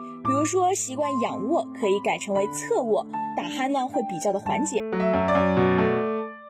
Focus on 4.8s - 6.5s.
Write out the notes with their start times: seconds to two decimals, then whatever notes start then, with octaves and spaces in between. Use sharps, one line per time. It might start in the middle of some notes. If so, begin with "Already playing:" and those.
Already playing: A3
4.92 F#3
5.00 E5
5.13 F#2
5.28 D5
5.35 F#2
5.57 B2
5.78 A3